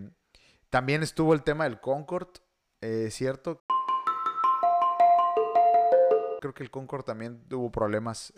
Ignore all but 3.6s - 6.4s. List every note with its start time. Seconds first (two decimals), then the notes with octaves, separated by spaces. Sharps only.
3.70 C6
3.89 C6
4.07 E6
4.26 E6
4.44 C6
4.63 F5
4.82 C6
5.00 F5
5.19 C6
5.37 A4
5.55 F5
5.74 F5
5.92 C5
6.11 A4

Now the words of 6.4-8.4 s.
Creo que el Concord también tuvo problemas.